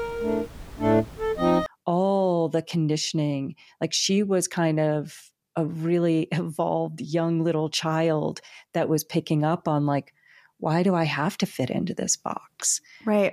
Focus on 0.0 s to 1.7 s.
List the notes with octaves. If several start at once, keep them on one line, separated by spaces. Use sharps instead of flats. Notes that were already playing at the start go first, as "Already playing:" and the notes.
Already playing: A#4
A2 A3 D4
A2 A3 D4 A4
A4
F3 C4 D#4 D#5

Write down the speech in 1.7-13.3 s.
all the conditioning. Like she was kind of a really evolved young little child that was picking up on like, why do I have to fit into this box? Right.